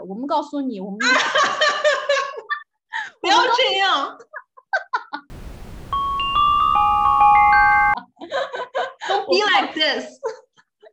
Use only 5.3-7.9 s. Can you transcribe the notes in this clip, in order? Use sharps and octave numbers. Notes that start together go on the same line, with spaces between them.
C#6
F7
D6
D#6
G#5
C#6
G#5
C7
G6
C7